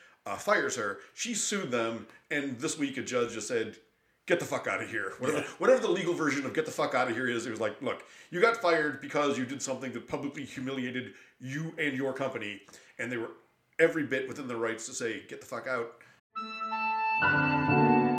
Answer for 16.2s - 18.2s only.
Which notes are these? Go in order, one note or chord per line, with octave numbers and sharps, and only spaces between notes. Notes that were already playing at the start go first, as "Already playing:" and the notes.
A3 E6
A5
F2 D3 B5 F6 F#6
D3 A#3 B3 F#4